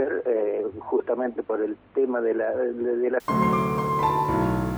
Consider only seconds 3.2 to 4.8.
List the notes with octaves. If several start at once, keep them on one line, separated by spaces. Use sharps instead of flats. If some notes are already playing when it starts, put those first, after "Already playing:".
D2 C3 F#3 A3 C6
C6
D6
C6
B5
A5
B1 A2 F#3